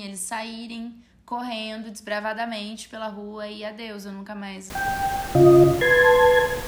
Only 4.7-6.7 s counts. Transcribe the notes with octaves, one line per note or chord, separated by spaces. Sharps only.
G5
C#3 F4 D#5
B4 A5 C6 G#6